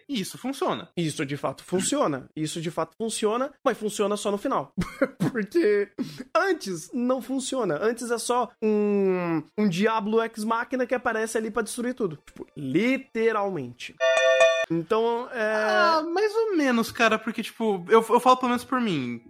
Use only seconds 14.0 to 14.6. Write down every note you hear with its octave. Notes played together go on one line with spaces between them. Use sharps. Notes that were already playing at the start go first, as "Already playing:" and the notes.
Already playing: C5 E5
E5
E5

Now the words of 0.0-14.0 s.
E isso funciona. Isso de fato funciona. Isso de fato funciona, mas funciona só no final. Porque antes não funciona. Antes é só um, um Diablo Ex Machina que aparece ali pra destruir tudo. Tipo, literalmente.